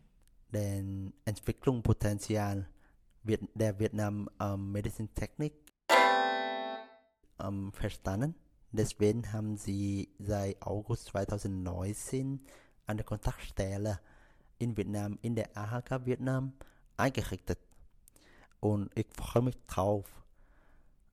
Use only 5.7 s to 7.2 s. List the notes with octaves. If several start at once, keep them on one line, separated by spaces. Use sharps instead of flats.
G3 A3 B3 C4